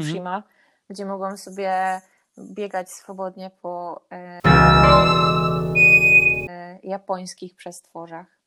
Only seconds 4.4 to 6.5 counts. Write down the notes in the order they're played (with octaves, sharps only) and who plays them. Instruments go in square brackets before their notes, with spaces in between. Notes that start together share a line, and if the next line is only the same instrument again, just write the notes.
[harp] E1 C#2 A6 [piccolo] E6
[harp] A4 D5 C6
[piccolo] D#7